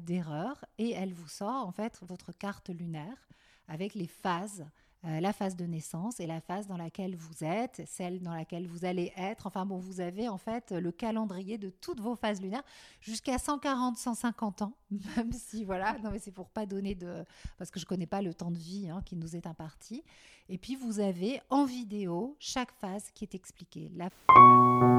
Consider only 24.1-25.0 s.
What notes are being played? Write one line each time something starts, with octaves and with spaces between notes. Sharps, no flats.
C6
B2 C#6
B2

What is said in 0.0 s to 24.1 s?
pas d'erreur. Et elle vous sort en fait votre carte lunaire avec les phases euh, la phase de naissance et la phase dans laquelle vous êtes, celle dans laquelle vous allez être. Enfin bon, vous avez en fait le calendrier de toutes vos phases lunaires jusqu'à 140, 150 ans, même si voilà, non mais c'est pour pas donner de, parce que je connais pas le temps de vie hein, qui nous est imparti. Et puis vous avez en vidéo chaque phase qui est expliquée, la